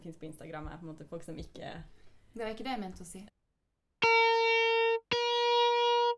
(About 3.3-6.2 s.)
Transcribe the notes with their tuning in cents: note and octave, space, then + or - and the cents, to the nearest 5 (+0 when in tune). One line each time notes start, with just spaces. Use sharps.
A#4 -35
A#4 +40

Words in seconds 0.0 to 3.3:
fins på Instagram, er på en måte folk som ikke Det var ikke det jeg mente å si.